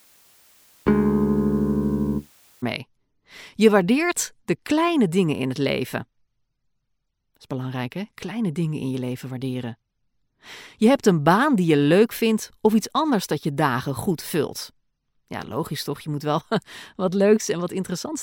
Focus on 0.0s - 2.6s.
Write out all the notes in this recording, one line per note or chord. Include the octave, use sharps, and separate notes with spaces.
D2 G#3